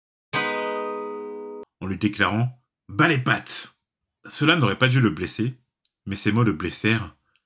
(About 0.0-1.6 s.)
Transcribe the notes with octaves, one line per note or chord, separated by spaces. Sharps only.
G#3 B3 D#4 B4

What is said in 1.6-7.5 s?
en lui déclarant «Bas les pattes!» Cela n'aurait pas dû le blesser, mais ces mots le blessèrent